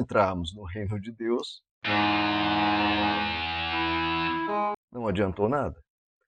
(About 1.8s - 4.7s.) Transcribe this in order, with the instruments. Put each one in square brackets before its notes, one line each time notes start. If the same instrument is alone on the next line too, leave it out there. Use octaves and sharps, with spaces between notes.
[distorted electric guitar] E2 [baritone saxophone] G#2
[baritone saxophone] E4
G#3